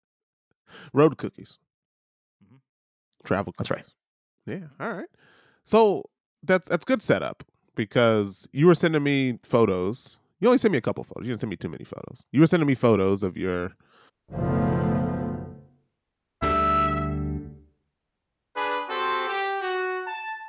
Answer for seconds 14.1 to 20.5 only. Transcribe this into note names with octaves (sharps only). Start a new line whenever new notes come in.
F#1 B1 F3 A3 B3
D2 D3 G3 E5
D4 G#4 B4
C4 F#4 G4 A4 C5
G4
F#4
A5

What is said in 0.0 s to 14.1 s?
road cookies Mhm. travel That's right. Yeah all right so that's that's good setup because you were sending me photos you only sent me a couple photos you didn't send me too many photos you were sending me photos of your